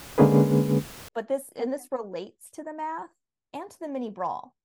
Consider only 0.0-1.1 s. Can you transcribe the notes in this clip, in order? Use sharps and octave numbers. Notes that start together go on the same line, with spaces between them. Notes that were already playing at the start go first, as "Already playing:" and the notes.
D3 G#3 A#3 C#4 G#4 B4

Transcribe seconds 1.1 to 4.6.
but this and this relates to the math and to the mini brawl.